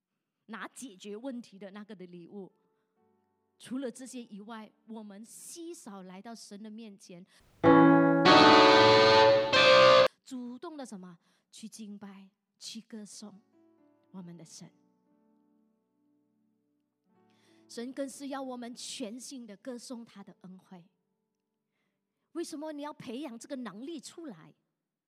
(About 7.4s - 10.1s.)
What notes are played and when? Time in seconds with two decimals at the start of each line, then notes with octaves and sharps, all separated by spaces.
7.64 E3 C#4
8.26 D4 D#4 F#4 A4 C#5
9.53 C5 D5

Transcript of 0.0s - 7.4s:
拿解决问题的那个的礼物。除了这些以外，我们稀少来到神的面前，